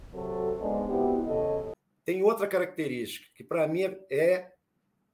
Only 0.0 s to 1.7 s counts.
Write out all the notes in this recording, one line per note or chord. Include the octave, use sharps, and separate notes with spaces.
C3 F#3 A4
G#2 G#3 B3 D4
C3 B3 E4 F#4 G4
E2 C#3 A4 C#5 D#5